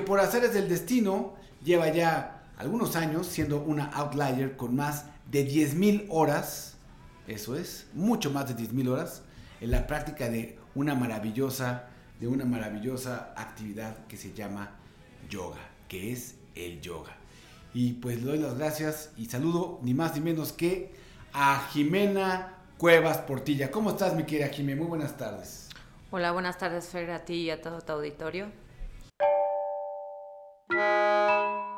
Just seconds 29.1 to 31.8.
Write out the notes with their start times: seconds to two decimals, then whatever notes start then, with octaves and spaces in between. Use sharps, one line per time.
29.20 D5 G5 A5
30.70 G#3 F4 F6 B6
31.28 B5 E7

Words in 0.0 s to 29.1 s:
por haceres del destino lleva ya algunos años siendo una outlier con más de 10.000 horas, eso es, mucho más de 10.000 horas, en la práctica de una maravillosa, de una maravillosa actividad que se llama yoga, que es el yoga. Y pues le doy las gracias y saludo ni más ni menos que a Jimena Cuevas Portilla. ¿Cómo estás, mi querida Jimena? Muy buenas tardes. Hola, buenas tardes, Fer, a ti y a todo tu auditorio.